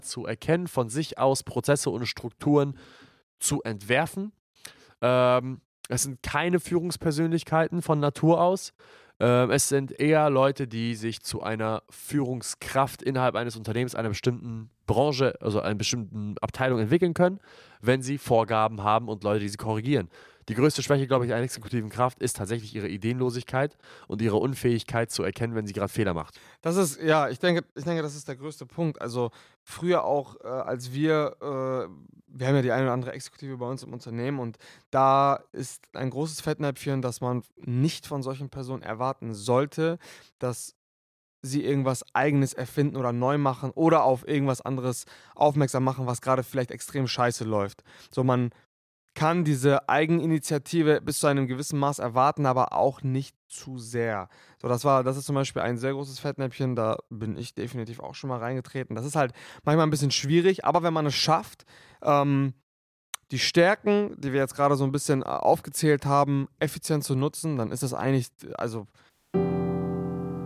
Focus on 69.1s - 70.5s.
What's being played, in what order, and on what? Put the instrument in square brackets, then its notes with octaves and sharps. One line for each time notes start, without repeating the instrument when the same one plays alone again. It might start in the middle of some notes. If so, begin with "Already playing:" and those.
[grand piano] F1 F2 D3 G4